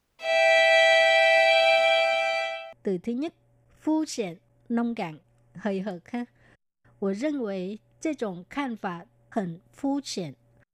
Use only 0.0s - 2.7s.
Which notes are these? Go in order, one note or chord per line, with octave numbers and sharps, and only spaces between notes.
E5 G5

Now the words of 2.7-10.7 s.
Từ thứ nhất, phu xiển, nông cạn, hời hợt ha. 我认为这种看法很肤浅。